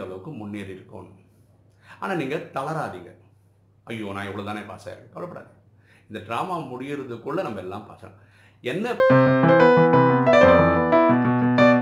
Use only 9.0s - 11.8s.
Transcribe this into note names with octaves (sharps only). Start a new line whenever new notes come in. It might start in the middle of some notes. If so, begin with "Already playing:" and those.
Already playing: C5
C3
C3
E3
C5
B3 B4
E3
C3 B4
B3
B3 E5
D5
F2 C5
D5
E3
B3
E4
B2
B2
B2
B2 D5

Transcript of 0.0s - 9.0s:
அளவுக்கு முன்னேறி இருக்கோம். ஆனால் நீங்கள் தளராதீங்க. ஐயோ நான் இவ்வளோ தானே பாஸ் ஆகிருக்கேன் கவலைப்படாது இந்த ட்ராமா முடியறதுக்குள்ளே நம்ம எல்லாம் பாஸ் ஆகணும் என்ன